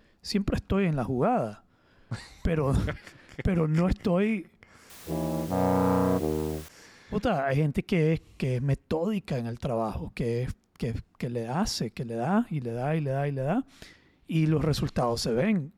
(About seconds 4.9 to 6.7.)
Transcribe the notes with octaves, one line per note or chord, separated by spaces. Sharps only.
D#2 E3
F#2 B2
D#2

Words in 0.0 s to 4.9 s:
siempre estoy en la jugada. Pero, pero no estoy.